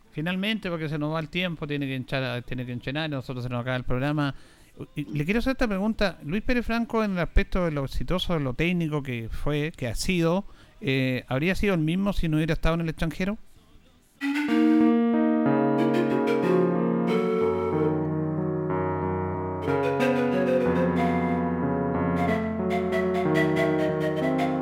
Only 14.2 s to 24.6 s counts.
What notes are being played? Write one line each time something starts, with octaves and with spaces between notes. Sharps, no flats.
C#4
D4
A#3 D#4
A#3
D#4
C#3
A#3 E4
F4
C#3 F#4
A#4
F3 F#4
A#3
F#3 A4
F#2
D#3
D#3
F#3
F#2
F#2
F#2
A4
C#3 A#4
B4
B3 C5
B4
F#3 C#5
C5
B4
F2
C5
B3 F5
B3
C#3
F2
F5
A3 E5
F#3
F5
F#3 E5
F5
D#3
E5
D#3 E5
D#5
D#3
D#5
D#5
C4 E5
F5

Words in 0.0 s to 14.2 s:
Finalmente, porque se nos va el tiempo, tiene que hinchar, tiene que enchenar, nosotros se nos acaba el programa. Le quiero hacer esta pregunta. Luis Pérez Franco, en el aspecto de lo exitoso, de lo técnico que fue, que ha sido, eh, ¿habría sido el mismo si no hubiera estado en el extranjero?